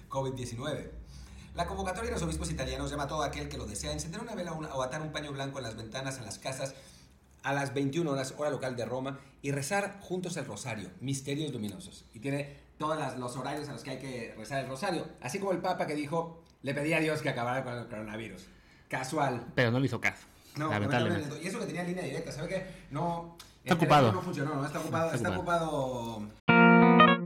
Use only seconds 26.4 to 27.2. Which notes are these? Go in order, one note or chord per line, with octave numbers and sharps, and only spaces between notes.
F3 A#3 A#4
B3
D#5
C#5